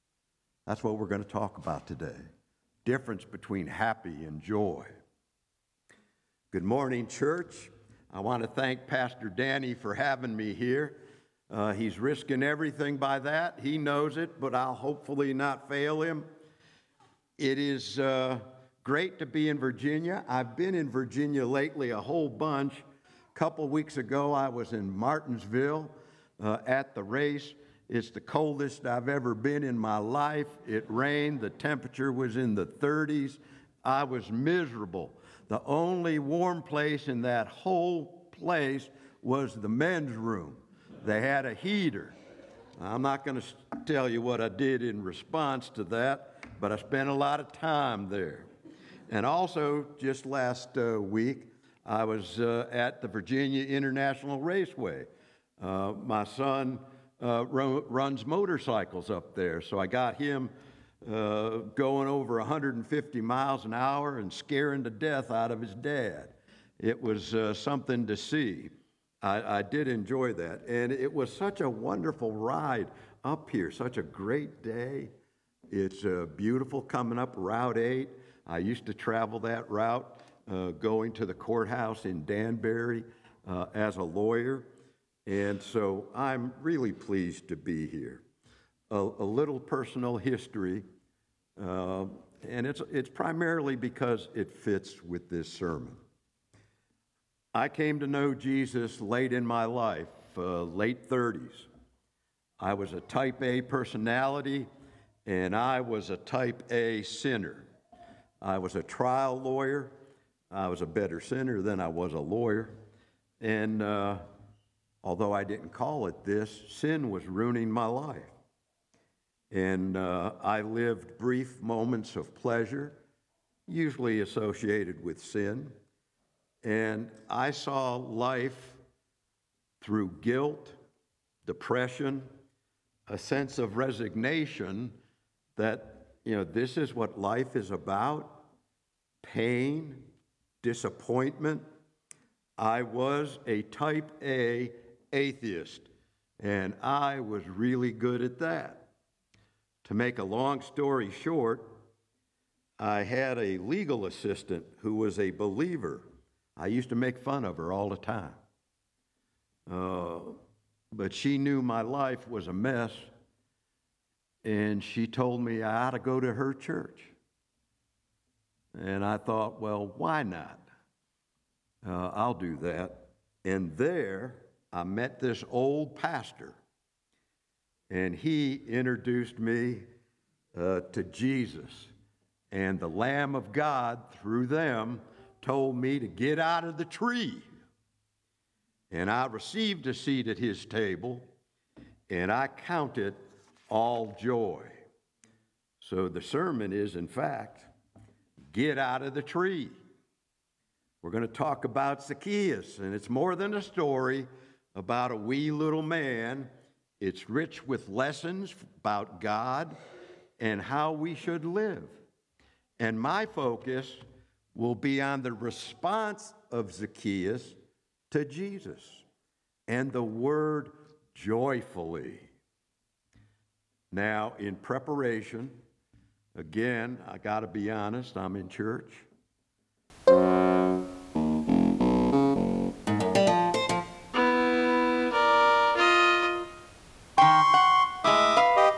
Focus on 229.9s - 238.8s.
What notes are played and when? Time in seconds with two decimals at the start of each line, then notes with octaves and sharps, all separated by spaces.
230.08 F#2 C5
231.15 D#2
231.47 F1
231.80 B1
232.12 C#3
232.35 F#1
232.87 G#2
233.00 F#2
233.15 G3
233.27 F3
233.54 C5
233.69 F3
234.13 B3 E4
235.12 A#4 D5
235.76 F4 D#5
237.18 D#3 G5 C6 C#6
237.54 F#5
238.04 A2 G#3 E5 D6 D#6
238.36 B4 F5
238.57 G4 D#5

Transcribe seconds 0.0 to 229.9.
That's what we're going to talk about today. Difference between happy and joy. Good morning, church. I want to thank Pastor Danny for having me here. Uh, he's risking everything by that. He knows it, but I'll hopefully not fail him. It is uh, great to be in Virginia. I've been in Virginia lately a whole bunch. A couple weeks ago, I was in Martinsville uh, at the race. It's the coldest I've ever been in my life. It rained, the temperature was in the 30s. I was miserable. The only warm place in that whole place was the men's room. They had a heater. I'm not going to tell you what I did in response to that, but I spent a lot of time there. And also, just last uh, week, I was uh, at the Virginia International Raceway. Uh, my son uh, runs motorcycles up there, so I got him uh, going over 150 miles an hour and scaring the death out of his dad. It was uh, something to see. I, I, did enjoy that. And it was such a wonderful ride up here, such a great day. It's uh, beautiful coming up Route 8. I used to travel that route uh, going to the courthouse in Danbury uh, as a lawyer. And so I'm really pleased to be here. A, a little personal history uh, and it's, it's primarily because it fits with this sermon. I came to know Jesus late in my life, uh, late 30s. I was a type A personality, and I was a type A sinner. I was a trial lawyer. I was a better sinner than I was a lawyer. And uh, although I didn't call it this, sin was ruining my life. And uh, I lived brief moments of pleasure, usually associated with sin. And I saw life through guilt, depression, a sense of resignation that, you know, this is what life is about pain, disappointment. I was a type A atheist, and I was really good at that. To make a long story short, I had a legal assistant who was a believer. I used to make fun of her all the time. Uh, but she knew my life was a mess, and she told me I ought to go to her church. And I thought, well, why not? Uh, I'll do that. And there, I met this old pastor and he introduced me uh, to Jesus. And the Lamb of God, through them, told me to get out of the tree. And I received a seat at his table, and I counted all joy. So the sermon is, in fact, get out of the tree. We're going to talk about Zacchaeus, and it's more than a story about a wee little man it's rich with lessons about God and how we should live. And my focus will be on the response of Zacchaeus to Jesus and the word joyfully. Now, in preparation, again, I got to be honest, I'm in church.